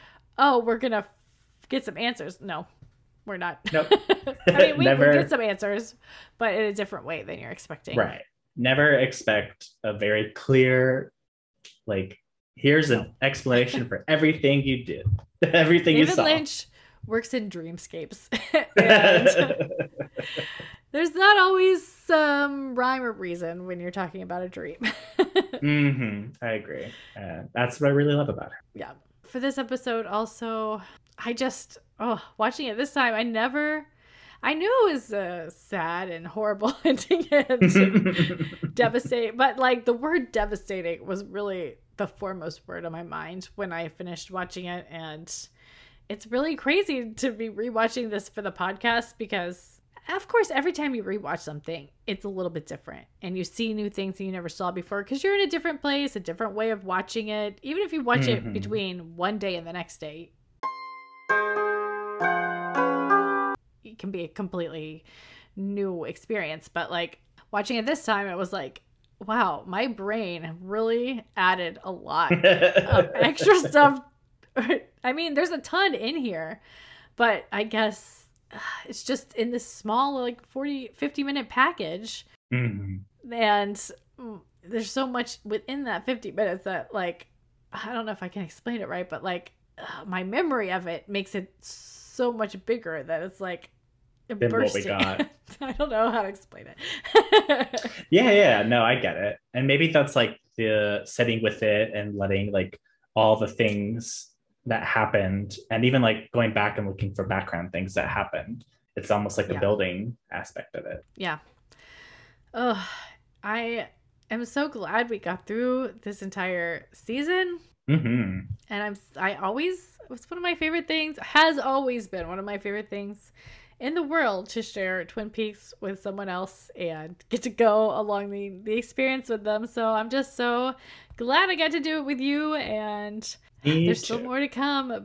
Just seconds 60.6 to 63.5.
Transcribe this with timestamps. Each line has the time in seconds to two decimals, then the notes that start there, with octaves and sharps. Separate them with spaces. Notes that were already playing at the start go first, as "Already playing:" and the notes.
60.63 C6
61.29 G#3 C5
61.56 G#4
62.20 F3 C5 F#5
62.75 C#4 B4
63.10 G4